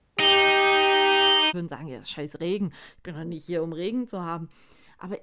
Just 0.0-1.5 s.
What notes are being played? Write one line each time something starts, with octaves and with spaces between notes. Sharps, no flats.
D#4 G4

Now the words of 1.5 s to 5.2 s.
würden sagen, ja, scheiß Regen, ich bin doch nicht hier, um Regen zu haben. Aber